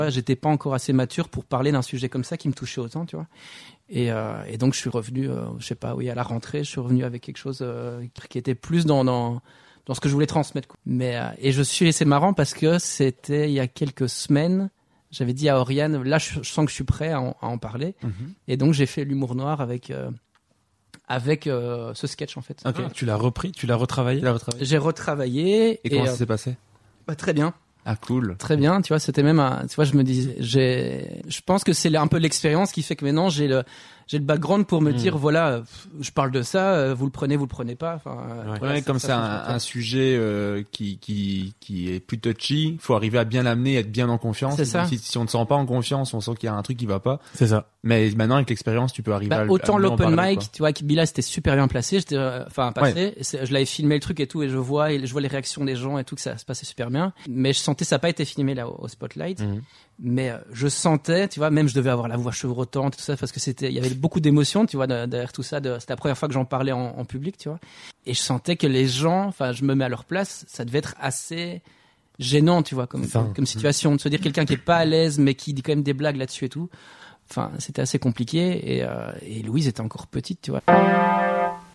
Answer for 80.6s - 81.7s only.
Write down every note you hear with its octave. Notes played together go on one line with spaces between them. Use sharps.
F3 G3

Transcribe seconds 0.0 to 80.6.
vois, j'étais pas encore assez mature pour parler d'un sujet comme ça qui me touchait autant, tu vois. Et, euh, et donc je suis revenu, euh, je sais pas, oui, à la rentrée, je suis revenu avec quelque chose euh, qui était plus dans dans dans ce que je voulais transmettre. quoi. Mais euh, et je suis, c'est marrant parce que c'était il y a quelques semaines. J'avais dit à Oriane, là, je, je sens que je suis prêt à en, à en parler. Mhm. Et donc j'ai fait l'humour noir avec euh, avec euh, ce sketch en fait. Ok. Tu l'as repris, tu l'as retravaillé. J'ai retravaillé Et comment euh, ça s'est passé bah, très bien. Ah cool. Très bien, tu vois, c'était même un, tu vois, je me disais, j'ai, je pense que c'est un peu l'expérience qui fait que maintenant j'ai le, j'ai le background pour me Mm. dire, voilà, je parle de ça, euh, vous le prenez, vous le prenez pas, enfin, euh, Ouais, voilà, comme ça, c'est un, sujet euh, qui, qui, qui est plus touchy, faut arriver à bien l'amener, être bien en confiance. C'est ça. Si, si on ne sent pas en confiance, on sent qu'il y a un truc qui va pas. C'est ça. Mais maintenant, avec l'expérience, tu peux arriver Bah, à le- autant à mieux en l'open parler, mic, quoi. tu vois, Bila c'était super bien placé, j'étais, euh, enfin passé, je l'avais filmé le truc et tout, et je vois, et je vois les réactions des gens et tout que ça se passait super bien. Mais je sentais ça n'a pas été filmé là au, au spotlight, Mhm. Mais euh, je sentais, tu vois, même je devais avoir la voix chevrotante, tout ça, parce que c'était, il y avait beaucoup d'émotions, tu vois, de- derrière tout ça. de- C'était la première fois que j'en parlais en, en public, tu vois, et je sentais que les gens, enfin, je me mets à leur place, ça devait être assez gênant, tu vois, comme comme, comme situation, de se dire quelqu'un qui est pas à l'aise, mais qui dit quand même des blagues là-dessus et tout. Enfin, c'était assez compliqué et, euh, et Louise était encore petite, tu vois.